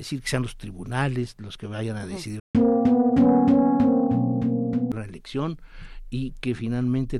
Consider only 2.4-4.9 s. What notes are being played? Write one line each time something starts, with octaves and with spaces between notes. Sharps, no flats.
A#3 C4
B3
D#3 G3 A#3 B3 C#4
B3 C#4
A#3 C4
B2 F#3 A3
A#3 C4
B3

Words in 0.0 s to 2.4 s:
decir, que sean los tribunales los que vayan a decidir